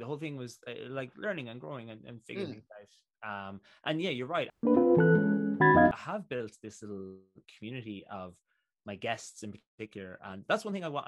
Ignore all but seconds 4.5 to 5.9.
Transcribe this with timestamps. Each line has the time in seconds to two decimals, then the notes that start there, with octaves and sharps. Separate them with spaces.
4.63 A#3 D4 B4
4.76 C4 F4 B4
4.97 E3 A4 F#6
5.15 G#3 C#4
5.60 D#3 C#4 F#4 B5 G#6 A6
5.74 F2 B3 D#4 D#5 F5 G#6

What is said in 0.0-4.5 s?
The whole thing was uh, like learning and growing and, and figuring Mm. things out. Um, and yeah, you're right.